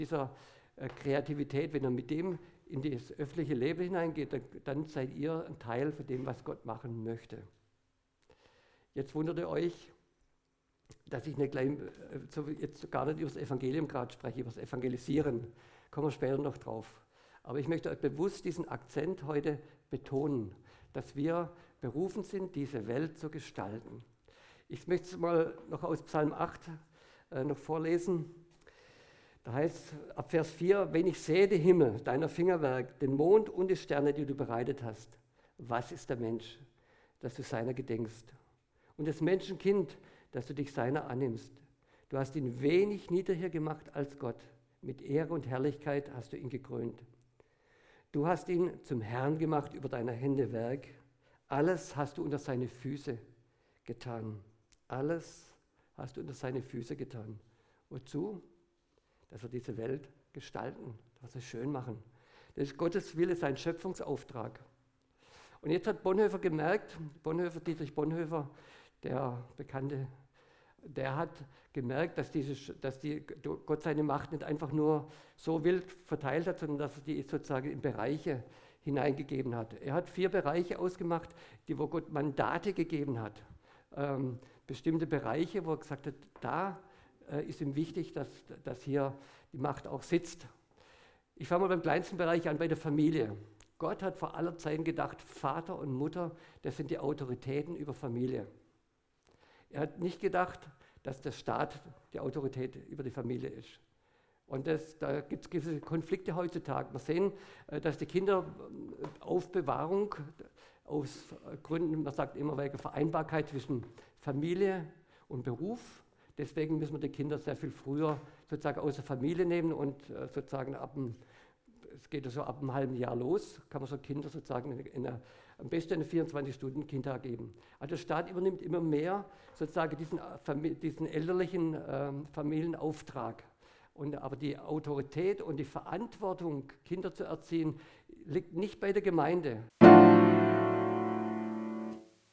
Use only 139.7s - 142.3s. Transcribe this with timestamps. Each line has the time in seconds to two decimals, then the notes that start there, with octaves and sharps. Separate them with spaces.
139.81 A2 F3 F#3 D4 F4 F#4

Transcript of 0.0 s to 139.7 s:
dieser äh, Kreativität, wenn ihr mit dem in das öffentliche Leben hineingeht, dann seid ihr ein Teil von dem, was Gott machen möchte. Jetzt wundert ihr euch, dass ich nicht gleich, äh, jetzt gar nicht über das Evangelium gerade spreche, über das Evangelisieren. Kommen wir später noch drauf. Aber ich möchte bewusst diesen Akzent heute betonen, dass wir berufen sind, diese Welt zu gestalten. Ich möchte es mal noch aus Psalm 8 äh, noch vorlesen. Da heißt ab Vers 4, wenn ich sehe den Himmel, deiner Fingerwerk, den Mond und die Sterne, die du bereitet hast, was ist der Mensch, dass du seiner gedenkst? Und das Menschenkind, dass du dich seiner annimmst. Du hast ihn wenig niedriger gemacht als Gott. Mit Ehre und Herrlichkeit hast du ihn gekrönt. Du hast ihn zum Herrn gemacht über deine Hände Werk. Alles hast du unter seine Füße getan. Alles hast du unter seine Füße getan. Wozu? Dass wir diese Welt gestalten, dass wir schön machen. Das ist Gottes Wille, sein Schöpfungsauftrag. Und jetzt hat Bonhoeffer gemerkt, Bonhoeffer, Dietrich Bonhoeffer, der bekannte der hat gemerkt, dass, diese, dass die, Gott seine Macht nicht einfach nur so wild verteilt hat, sondern dass er die sozusagen in Bereiche hineingegeben hat. Er hat vier Bereiche ausgemacht, die, wo Gott Mandate gegeben hat. Ähm, bestimmte Bereiche, wo er gesagt hat, da äh, ist ihm wichtig, dass, dass hier die Macht auch sitzt. Ich fange mal beim kleinsten Bereich an, bei der Familie. Gott hat vor aller Zeit gedacht, Vater und Mutter, das sind die Autoritäten über Familie. Er hat nicht gedacht, dass der Staat die Autorität über die Familie ist. Und das, da gibt es gewisse Konflikte heutzutage. Wir sehen, äh, dass die Kinder äh, Aufbewahrung aus Gründen, man sagt immer wegen Vereinbarkeit zwischen Familie und Beruf. Deswegen müssen wir die Kinder sehr viel früher sozusagen aus der Familie nehmen und äh, sozusagen ab es geht so ab einem halben Jahr los, kann man so Kinder sozusagen in einer, am besten eine 24-Stunden-Kindtag geben. Also der Staat übernimmt immer mehr sozusagen diesen, äh, diesen elterlichen äh, Familienauftrag. Und, aber die Autorität und die Verantwortung, Kinder zu erziehen, liegt nicht bei der Gemeinde,